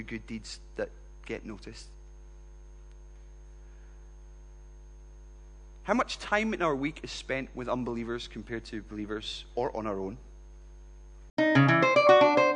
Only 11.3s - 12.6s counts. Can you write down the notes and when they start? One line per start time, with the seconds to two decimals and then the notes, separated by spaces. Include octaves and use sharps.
11.38 D#4
11.55 C#3
11.68 E3
11.82 C5
11.96 D5
12.09 F#4
12.21 D4
12.37 C5